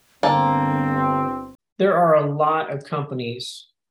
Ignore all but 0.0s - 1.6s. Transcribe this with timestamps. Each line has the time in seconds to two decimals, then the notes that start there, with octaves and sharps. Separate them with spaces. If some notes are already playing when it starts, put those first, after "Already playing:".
0.23 G1 D3 A#3 C4 A5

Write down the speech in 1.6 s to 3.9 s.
There are a lot of companies